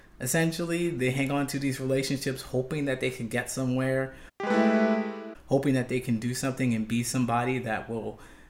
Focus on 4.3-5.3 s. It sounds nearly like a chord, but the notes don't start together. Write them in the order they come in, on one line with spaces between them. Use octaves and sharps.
G4 G#3 B4 A3 E4